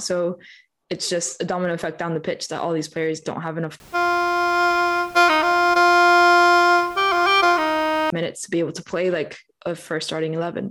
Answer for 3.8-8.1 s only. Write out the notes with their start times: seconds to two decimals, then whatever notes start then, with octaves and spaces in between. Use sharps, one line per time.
3.94 F4
5.15 F4
5.29 D#4
5.42 F4
5.76 F4
6.97 G4
7.12 F4
7.26 G4
7.42 F4
7.57 D#4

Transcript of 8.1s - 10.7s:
minutes to be able to play like a first starting 11.